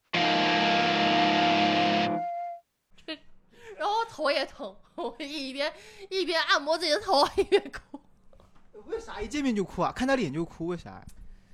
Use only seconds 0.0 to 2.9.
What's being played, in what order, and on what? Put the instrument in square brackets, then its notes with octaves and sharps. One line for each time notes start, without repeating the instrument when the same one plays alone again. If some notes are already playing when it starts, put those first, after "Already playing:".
[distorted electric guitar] G#2 A#3 [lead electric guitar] F3 D#4 [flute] F5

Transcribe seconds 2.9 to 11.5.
然后头也疼，我一边一边按摩自己的头，一边哭，为啥一见面就哭啊？看他脸就哭，为啥？